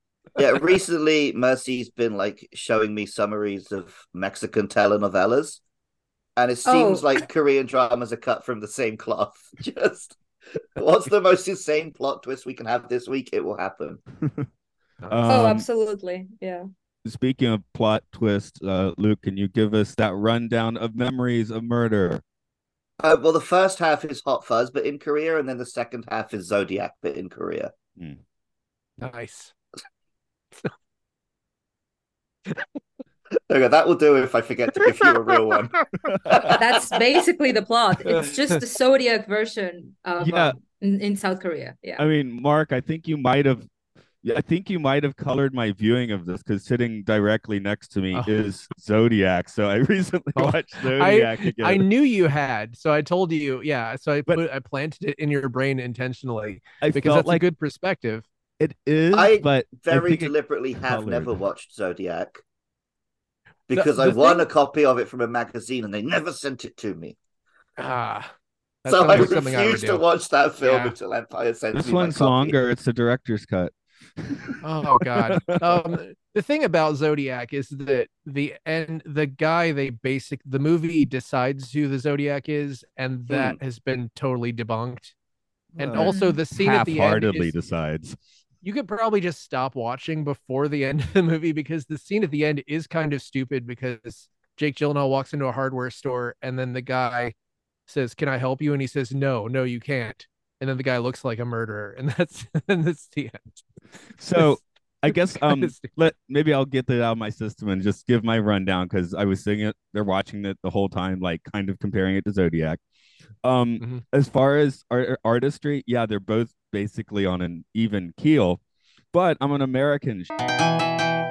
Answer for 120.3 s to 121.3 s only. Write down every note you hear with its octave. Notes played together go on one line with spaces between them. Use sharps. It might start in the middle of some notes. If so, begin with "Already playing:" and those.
Already playing: D#4 E5
B2
G5
E3 G#5
E3 E5
E3 G5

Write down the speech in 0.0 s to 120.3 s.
yeah, recently Mercy's been like showing me summaries of Mexican telenovelas, and it seems Oh. like Korean dramas are cut from the same cloth. Just what's the most insane plot twist we can have this week? It will happen. oh, Um, absolutely. Yeah. Speaking of plot twist, uh, Luke, can you give us that rundown of memories of murder? Uh, well, the first half is Hot Fuzz, but in Korea, and then the second half is Zodiac, but in Korea. nice Okay, that will do if I forget to give you a real one. That's basically the plot. It's just the Zodiac version of Yeah. um, in, in South Korea. Yeah. I mean, Mark, I think you might have. Yeah, I think you might have colored my viewing of this because sitting directly next to me Oh. is Zodiac. So I recently Oh, watched Zodiac again. i knew you had so i told you yeah so i But- i planted it in your brain intentionally I because felt that's a like good perspective it is, I but Very think it- deliberately have colored. never watched Zodiac because the I won thing- a copy of it from a magazine and they never sent it to me. ah that so I like something I to watch that film Yeah. until Empire sent this me my one's copy. longer. It's the director's cut. Oh God. Um, the thing about Zodiac is that the and the guy they basic the movie decides who the Zodiac is, and that has been totally debunked. And Well, also the scene at the end half-heartedly is, decides. You could probably just stop watching before the end of the movie because the scene at the end is kind of stupid because Jake Gyllenhaal walks into a hardware store and then the guy says, "Can I help you?" and he says, "No, no, you can't." And then the guy looks like a murderer, and that's and that's the end. So I guess um let maybe I'll get that out of my system and just give my rundown because I was seeing it. They're watching it the whole time, like kind of comparing it to Zodiac. Um, Mhm. as far as art- artistry, yeah, they're both basically on an even keel. But I'm an American.